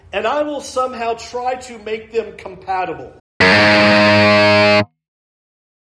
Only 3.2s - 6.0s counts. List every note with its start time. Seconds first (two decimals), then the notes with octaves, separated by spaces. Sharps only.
3.41 F#2
3.52 G#2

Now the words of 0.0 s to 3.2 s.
and I will somehow try to make them compatible.